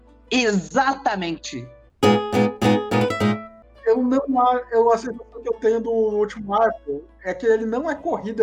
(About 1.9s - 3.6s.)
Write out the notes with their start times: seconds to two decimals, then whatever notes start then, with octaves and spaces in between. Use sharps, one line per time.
2.03 A#2 G#3 B3 D#4 G#4
2.32 A#2 G#3 B3 D#4
2.62 A#2 G#3 B3 D#4 G#4
2.91 A#2 G#3 B3 D#4 A#4
3.01 B4
3.10 E5
3.20 A#2 G#3 D#4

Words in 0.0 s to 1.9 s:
Exatamente.